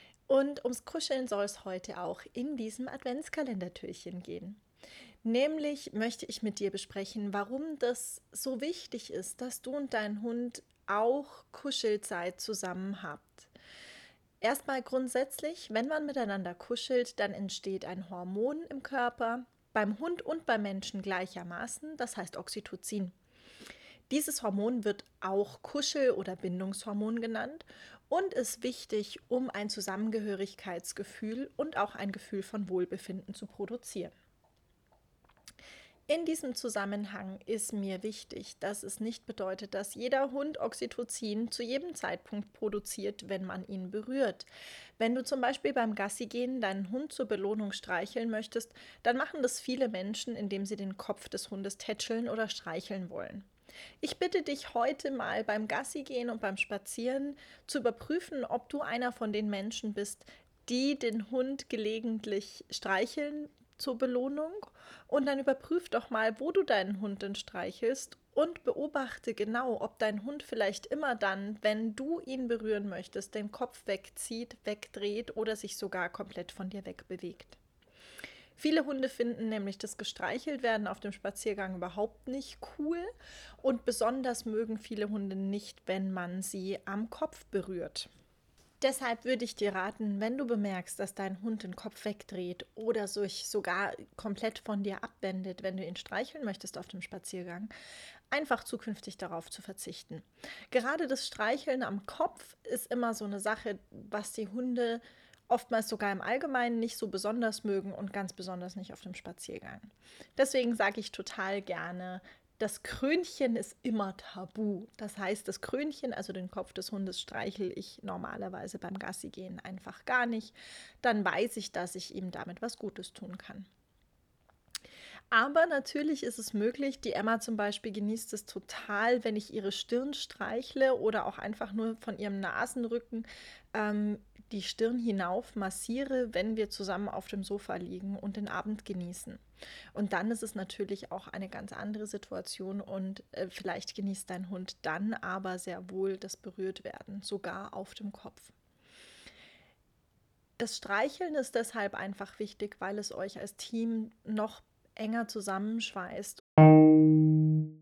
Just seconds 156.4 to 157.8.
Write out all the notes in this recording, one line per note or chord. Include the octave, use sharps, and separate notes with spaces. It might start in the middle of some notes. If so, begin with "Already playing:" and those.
D#3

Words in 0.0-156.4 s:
Und ums Kuscheln soll es heute auch in diesem Adventskalendertürchen gehen. Nämlich möchte ich mit dir besprechen, warum das so wichtig ist, dass du und dein Hund auch Kuschelzeit zusammen habt. Erstmal grundsätzlich, wenn man miteinander kuschelt, dann entsteht ein Hormon im Körper, beim Hund und beim Menschen gleichermaßen, das heißt Oxytocin. Dieses Hormon wird auch Kuschel- oder Bindungshormon genannt und ist wichtig, um ein Zusammengehörigkeitsgefühl und auch ein Gefühl von Wohlbefinden zu produzieren. In diesem Zusammenhang ist mir wichtig, dass es nicht bedeutet, dass jeder Hund Oxytocin zu jedem Zeitpunkt produziert, wenn man ihn berührt. Wenn du zum Beispiel beim Gassi gehen deinen Hund zur Belohnung streicheln möchtest, dann machen das viele Menschen, indem sie den Kopf des Hundes tätscheln oder streicheln wollen. Ich bitte dich heute mal beim Gassi gehen und beim Spazieren zu überprüfen, ob du einer von den Menschen bist, die den Hund gelegentlich streicheln zur Belohnung und dann überprüf doch mal, wo du deinen Hund denn streichelst und beobachte genau, ob dein Hund vielleicht immer dann, wenn du ihn berühren möchtest, den Kopf wegzieht, wegdreht oder sich sogar komplett von dir wegbewegt. Viele Hunde finden nämlich das gestreichelt werden auf dem Spaziergang überhaupt nicht cool und besonders mögen viele Hunde nicht, wenn man sie am Kopf berührt. Deshalb würde ich dir raten, wenn du bemerkst, dass dein Hund den Kopf wegdreht oder sich sogar komplett von dir abwendet, wenn du ihn streicheln möchtest auf dem Spaziergang, einfach zukünftig darauf zu verzichten. Gerade das Streicheln am Kopf ist immer so eine Sache, was die Hunde oftmals sogar im Allgemeinen nicht so besonders mögen und ganz besonders nicht auf dem Spaziergang. Deswegen sage ich total gerne, das Krönchen ist immer tabu. Das heißt, das Krönchen, also den Kopf des Hundes, streichel ich normalerweise beim Gassi gehen einfach gar nicht. Dann weiß ich, dass ich ihm damit was Gutes tun kann. Aber natürlich ist es möglich, die Emma zum Beispiel genießt es total, wenn ich ihre Stirn streichle oder auch einfach nur von ihrem Nasenrücken ähm, die Stirn hinauf massiere, wenn wir zusammen auf dem Sofa liegen und den Abend genießen. Und dann ist es natürlich auch eine ganz andere Situation und äh, vielleicht genießt dein Hund dann aber sehr wohl das Berührtwerden, sogar auf dem Kopf. Das Streicheln ist deshalb einfach wichtig, weil es euch als Team noch enger zusammenschweißt